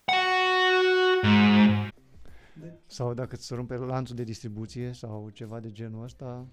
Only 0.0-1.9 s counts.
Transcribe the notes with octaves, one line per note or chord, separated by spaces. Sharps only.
F#4 F#5
G#2